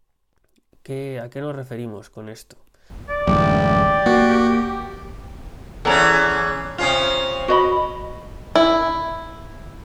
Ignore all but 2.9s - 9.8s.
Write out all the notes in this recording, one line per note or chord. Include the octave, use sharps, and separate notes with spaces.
D5
A1 F#2 D3 G#3 G4
A#3 F#4
E2 E3 C#4 A4 D5 A#5
C3 C#4 F4
F#4 D#5 B5
E4